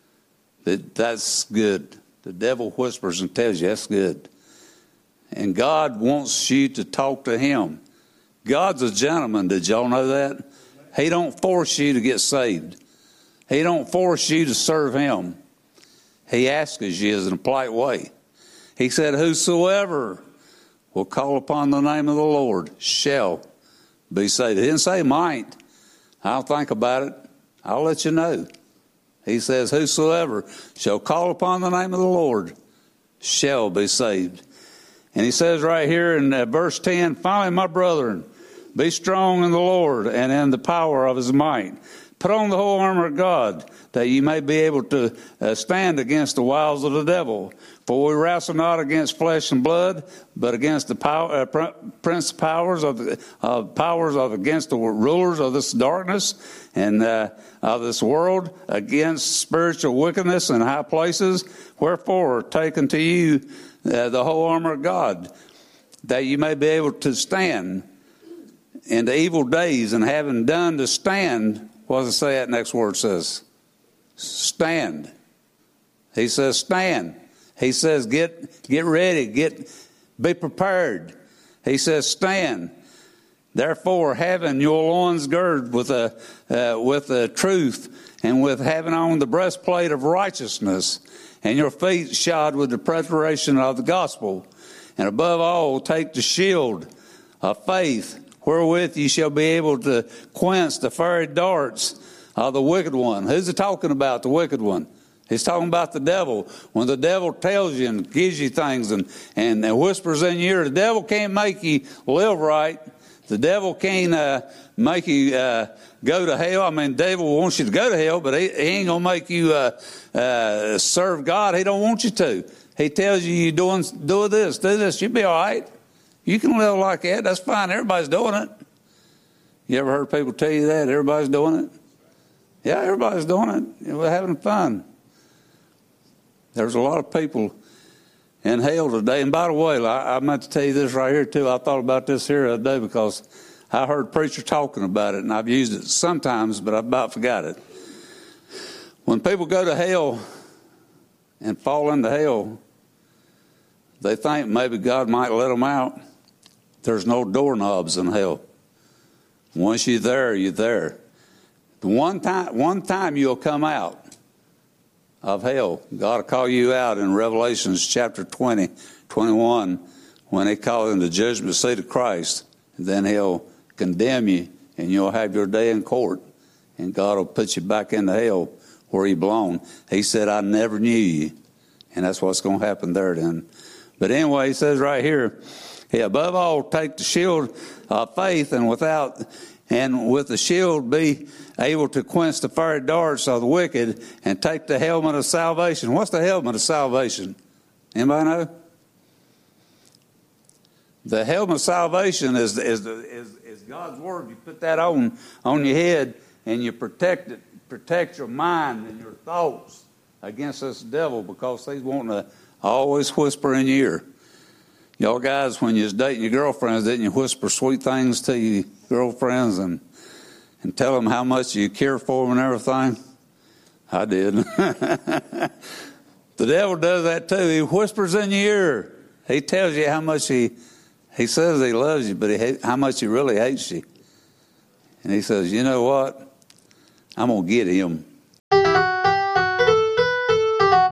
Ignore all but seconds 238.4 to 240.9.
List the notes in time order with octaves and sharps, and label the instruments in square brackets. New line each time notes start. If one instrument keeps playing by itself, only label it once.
[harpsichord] G4
E4
F#4
G4
F#4
B4
A4
B4
A4
G4
F#4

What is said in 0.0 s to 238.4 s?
that that's good. The devil whispers and tells you that's good. And God wants you to talk to him. God's a gentleman. Did y'all know that? He don't force you to get saved. He don't force you to serve him. He asks you in a polite way. He said, Whosoever will call upon the name of the Lord shall be saved. He didn't say might. I'll think about it. I'll let you know. He says, Whosoever shall call upon the name of the Lord shall be saved. And he says right here in uh, verse 10 finally, my brethren, be strong in the Lord and in the power of his might. Put on the whole armor of God that you may be able to uh, stand against the wiles of the devil. For we wrestle not against flesh and blood, but against the power, uh, prince powers of the uh, powers of against the rulers of this darkness and uh, of this world, against spiritual wickedness in high places. Wherefore, take unto you uh, the whole armor of God, that you may be able to stand in the evil days, and having done to stand. What does it say? That next word says, stand. He says, stand. He says, get, get ready, get, be prepared. He says, stand. Therefore, having your loins girded with a, uh, with the truth and with having on the breastplate of righteousness and your feet shod with the preparation of the gospel. And above all, take the shield of faith wherewith ye shall be able to quench the fiery darts of the wicked one. Who's he talking about, the wicked one? He's talking about the devil. When the devil tells you and gives you things and, and, whispers in your ear, the devil can't make you live right. The devil can't uh, make you uh, go to hell. I mean, devil wants you to go to hell, but he, he ain't gonna make you uh, uh serve God. He don't want you to. He tells you you doing do this, do this, you'll be all right. You can live like that. That's fine. Everybody's doing it. You ever heard people tell you that? Everybody's doing it? Yeah, everybody's doing it. We're having fun. There's a lot of people in hell today. And by the way, I, I meant to tell you this right here, too. I thought about this here the other day because I heard a preacher talking about it, and I've used it sometimes, but I about forgot it. When people go to hell and fall into hell, they think maybe God might let them out. There's no doorknobs in hell. Once you're there, you're there. The one time, one time you'll come out of hell. God will call you out in Revelations chapter 20, 21, when He calls in the judgment seat of Christ. Then He'll condemn you, and you'll have your day in court. And God will put you back into hell where you belong. He said, I never knew you. And that's what's going to happen there then. But anyway, He says right here, he, above all, take the shield of faith, and without and with the shield be able to quench the fiery darts of the wicked, and take the helmet of salvation. What's the helmet of salvation? Anybody know? The helmet of salvation is, is, is, is God's word. You put that on on your head, and you protect it, protect your mind and your thoughts against this devil because he's wanting to always whisper in your ear. Y'all guys, when you was dating your girlfriends, didn't you whisper sweet things to your girlfriends and and tell them how much you care for them and everything? I did. the devil does that too. He whispers in your ear. He tells you how much he he says he loves you, but he, how much he really hates you. And he says, "You know what? I'm gonna get him.